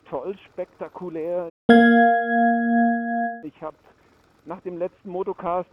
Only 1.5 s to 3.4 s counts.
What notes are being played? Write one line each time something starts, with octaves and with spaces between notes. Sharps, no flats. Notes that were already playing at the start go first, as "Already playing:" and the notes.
A#3 F5 G#6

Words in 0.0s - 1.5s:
toll, spektakulär.